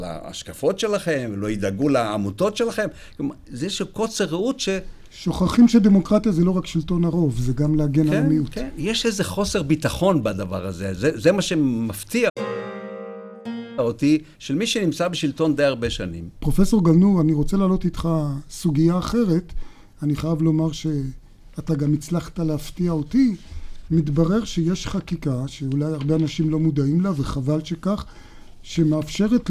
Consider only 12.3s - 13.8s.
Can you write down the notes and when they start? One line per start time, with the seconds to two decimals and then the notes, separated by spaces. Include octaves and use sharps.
12.37 G3 G#3 G4 A#4 C5
13.45 A#3